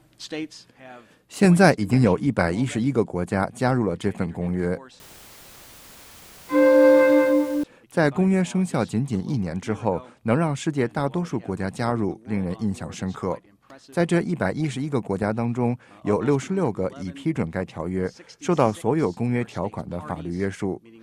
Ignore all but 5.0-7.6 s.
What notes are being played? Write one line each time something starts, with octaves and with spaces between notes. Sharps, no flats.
D4 C5